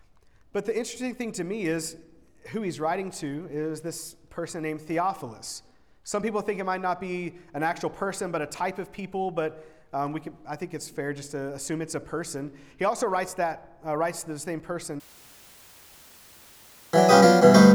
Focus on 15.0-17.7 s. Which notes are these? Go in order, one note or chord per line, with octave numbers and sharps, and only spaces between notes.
E3 F#3 D4
G2 C#4 F4 G4 B4 D#6
F3 F#3 B3 D4 F4
G2 B2 E3
D2 G2 D#4 B4 C5 C#6